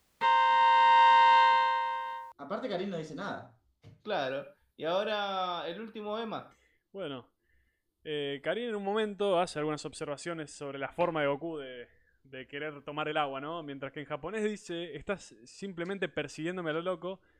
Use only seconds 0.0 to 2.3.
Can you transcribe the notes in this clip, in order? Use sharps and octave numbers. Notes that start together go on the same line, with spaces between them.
C5 A#5